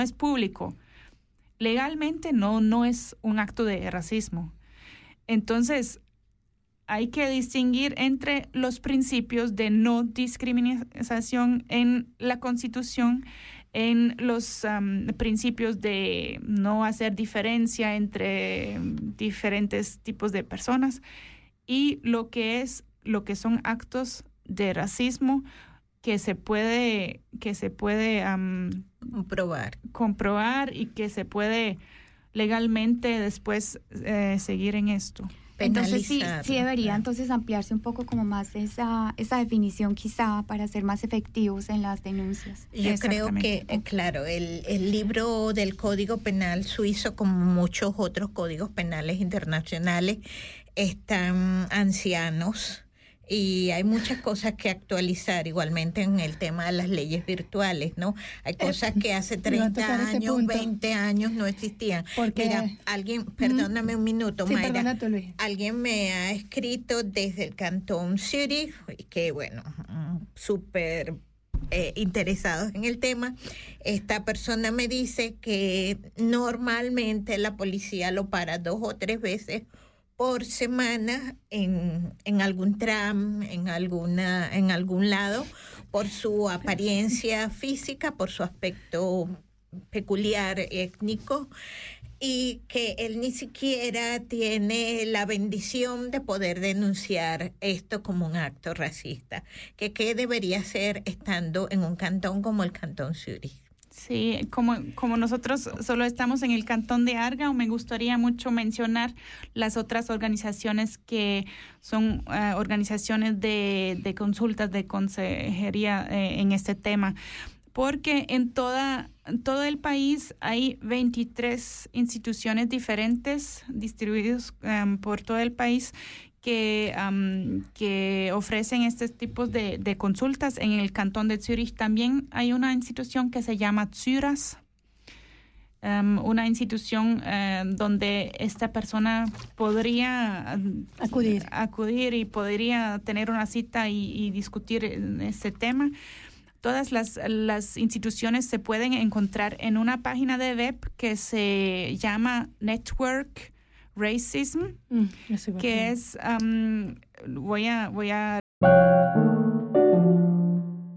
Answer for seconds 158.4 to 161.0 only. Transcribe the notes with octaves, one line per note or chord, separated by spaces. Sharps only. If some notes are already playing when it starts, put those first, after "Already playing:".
C2 F3 C#5 F5 G5 F#6
D#3 A3 A#3
D4 F#4 D5
F3